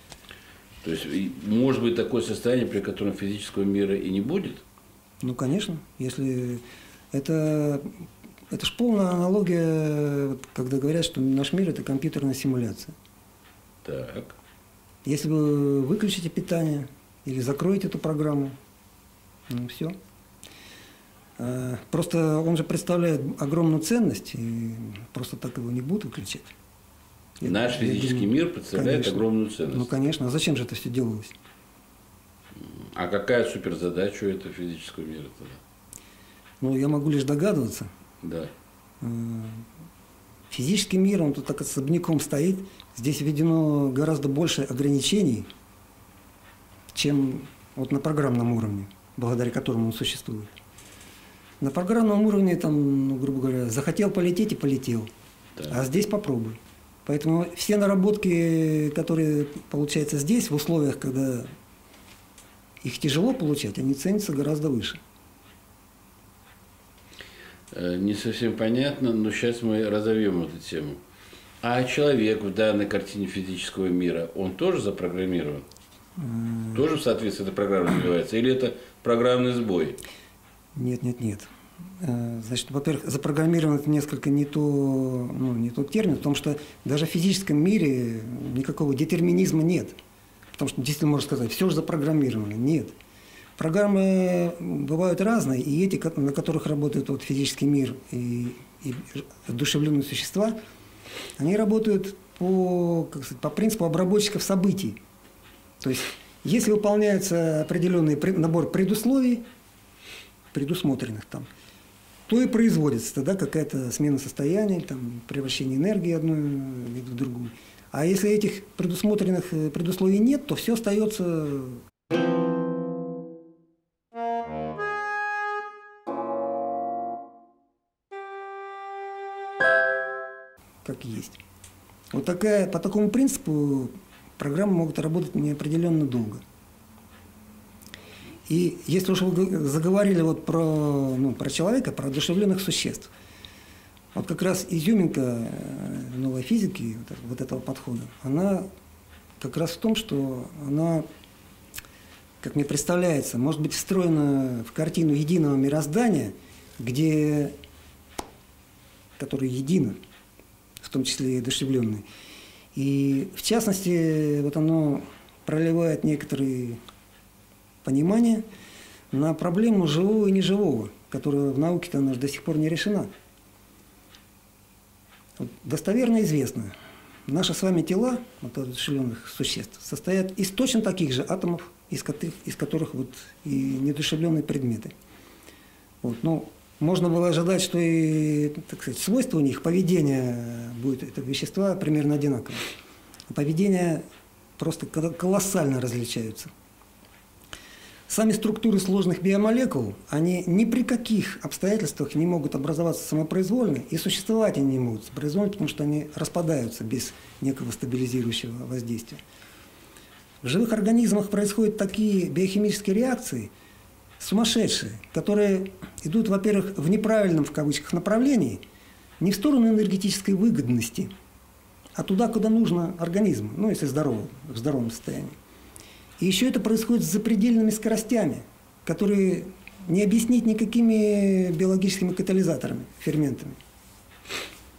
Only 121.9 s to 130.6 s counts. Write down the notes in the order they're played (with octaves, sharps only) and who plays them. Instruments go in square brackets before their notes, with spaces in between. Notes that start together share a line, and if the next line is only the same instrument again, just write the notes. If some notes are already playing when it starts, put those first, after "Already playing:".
[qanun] E3 F3 C4
[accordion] A#3
D#2
G#4
[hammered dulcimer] A#2 E3 C#4 F4
[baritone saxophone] G4
[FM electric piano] C5 E5 [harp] G6 G#6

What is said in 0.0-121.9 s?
То есть, может быть такое состояние, при котором физического мира и не будет? Ну, конечно. Если это это же полная аналогия, когда говорят, что наш мир– это компьютерная симуляция. Так. Если вы выключите питание или закроете эту программу, ну все. А, просто он же представляет огромную ценность, и просто так его не будут выключать. Наш я, физический я думаю, мир представляет конечно. огромную ценность. Ну, конечно. А зачем же это все делалось? А какая суперзадача у этого физического мира тогда? Ну, я могу лишь догадываться. Да. Физический мир, он тут так особняком стоит. Здесь введено гораздо больше ограничений, чем вот на программном уровне, благодаря которому он существует. На программном уровне, там, ну, грубо говоря, захотел полететь и полетел. Да. А здесь попробуй. Поэтому все наработки, которые получаются здесь, в условиях, когда их тяжело получать, они ценятся гораздо выше. Э, не совсем понятно, но сейчас мы разовьем эту тему. А человек в данной картине физического мира, он тоже запрограммирован? Тоже в соответствии с этой программой развивается? Или это программный сбой? Нет, нет, нет. Э, значит, во-первых, запрограммирован это несколько не, то, ну, не тот термин, потому что даже в физическом мире никакого детерминизма нет. Потому что действительно можно сказать, все же запрограммировано. Нет. Программы бывают разные, и эти, на которых работает вот физический мир и, и одушевленные существа, они работают по, как сказать, по принципу обработчиков событий. То есть, если выполняется определенный набор предусловий, предусмотренных там, то и производится тогда какая-то смена состояния, там, превращение энергии одной в другую. А если этих предусмотренных э, предусловий нет, то все остается